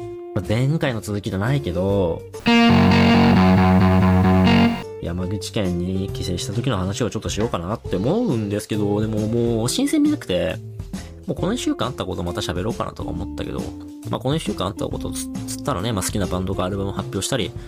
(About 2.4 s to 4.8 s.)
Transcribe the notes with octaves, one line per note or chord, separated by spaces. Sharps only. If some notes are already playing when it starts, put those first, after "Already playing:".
A#3
F#2
A#3
F#2
F#2
F#2
F#2
F#2
F#2
A#3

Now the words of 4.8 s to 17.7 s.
山口県に帰省した時の話をちょっとしようかなって思うんですけど、でももう新鮮味なくて、もうこの一週間あったことまた喋ろうかなとか思ったけど、まあこの一週間あったことつつったらね、まあ好きなバンドがアルバム発表したり、